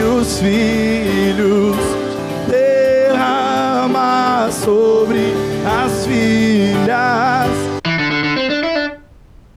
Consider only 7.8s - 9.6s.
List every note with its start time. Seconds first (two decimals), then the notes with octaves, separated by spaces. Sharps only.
7.85 E3
7.99 D3
8.11 D3
8.24 D3
8.36 C4
8.50 D4
8.63 E4
8.75 D4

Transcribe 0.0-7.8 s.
os filhos, derrama sobre as filhas,